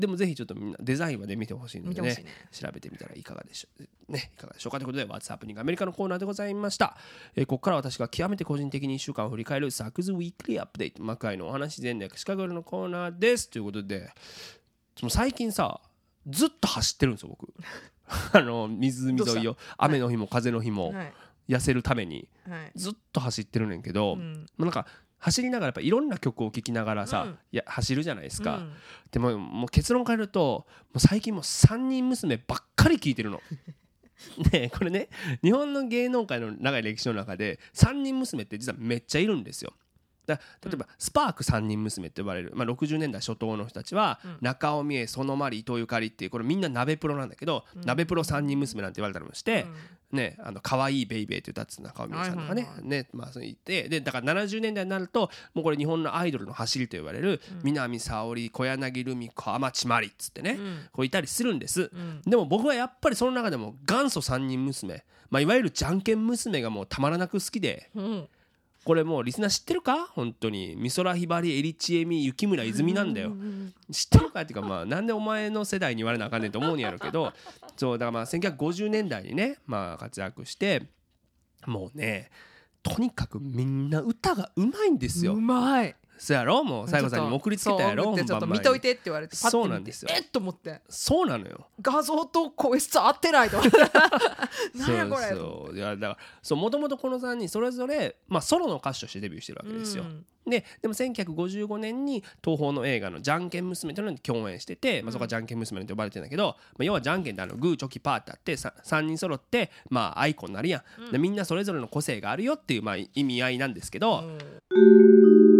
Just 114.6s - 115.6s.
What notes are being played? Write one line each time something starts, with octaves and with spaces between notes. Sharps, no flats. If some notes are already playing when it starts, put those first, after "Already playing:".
F#4
A3 G4
A3
D#4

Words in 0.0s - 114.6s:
でもぜひちょっとみんなデザインはね見てほしいのでねね。調べてみたらいかがでしょう。ねいかがでしょう。かということで What's Happening アメリカのコーナーでございました、えーここから私が極めて個人的に1週間を振り返るサクズウィークリーアップデート。魔界のお話全略シカゴのコーナーです。ということで最近さずっと走ってるんですよ僕。あの湖沿いを雨の日も風の日もはい。痩せるためにはい。ずっと走ってるねんけど、うなんか走りながらやっぱいろんな曲を聴きながらさ、うん。いや走るじゃないですか、うん。でももう結論から言うともう最近もう3人娘ばっかり聴いてるの。ねこれね 日本の芸能界の長い歴史の中で3人娘って実はめっちゃいるんですよ。だ例えば、スパーク三人娘って呼ばれる、まあ、60年代初頭の人たちは、中尾美恵園まり伊藤ゆかりっていうこれみんな鍋プロなんだけど、鍋プロ三人娘なんて言われたりもして、ねあの可愛いベイベーって歌ってた中尾美恵さんとかね,、ねまあそう言ってでだから70年代になるともうこれ日本のアイドルの走りと言われる、南沙織小柳ルミ子天地真理っつってね、こういたりするんです、でも僕はやっぱりその中でも元祖三人娘、まあ、いわゆるじゃんけん娘がもうたまらなく好きで。うんこれもうリスナー知ってるか？本当に。美空ひばりエリチエミ雪村泉なんだよ。知ってるか？っていうかまあなんでお前の世代に言われなあかんねんと思うんやろうけど。そうだからまあ1950年代にねまあ活躍して もうねとにかくみんな歌がうまいんですよ。うまいそうやろ？もう西郷さんにも送りつけたやろ？ちょっと見といてって言われてパッそうなんですよ。えっと思って。そうなのよ。画像と声質合ってないと。何やこれ。そういやだからそうもともとこの3人それぞれ、まあ、ソロの歌手としてデビューしてるわけですよ、うん。ででも1955年に東宝の映画の「じゃんけん娘」というのに共演してて、まあ、そこはじゃんけん娘と呼ばれてるんだけど、まあ、要はじゃんけんってあのグーチョキパーってあってさ3人揃って、まあ、アイコンになるやん、でみんなそれぞれの個性があるよっていう、まあ、意味合いなんですけど、